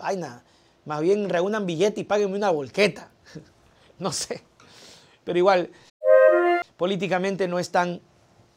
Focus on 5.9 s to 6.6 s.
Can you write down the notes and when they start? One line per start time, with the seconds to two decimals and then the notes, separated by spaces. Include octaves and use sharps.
6.04 C5 D#5
6.29 F4
6.42 F5